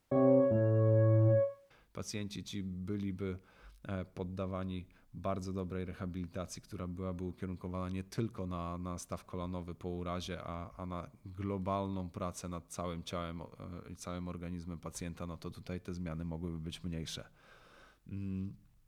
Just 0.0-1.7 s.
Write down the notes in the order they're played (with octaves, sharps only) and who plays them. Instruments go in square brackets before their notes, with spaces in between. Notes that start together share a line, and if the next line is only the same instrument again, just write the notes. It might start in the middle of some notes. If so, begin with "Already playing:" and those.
[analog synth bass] C3 [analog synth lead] C#5
[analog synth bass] A2